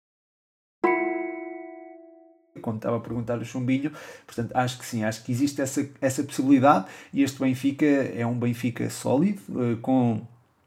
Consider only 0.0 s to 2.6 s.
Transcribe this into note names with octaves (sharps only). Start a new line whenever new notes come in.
E4 F4 F#5 B5 B6 C#7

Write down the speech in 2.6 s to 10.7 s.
como estava a perguntar o Chumbinho, portanto acho que sim, acho que existe essa, essa possibilidade e este Benfica é um Benfica sólido, eh, com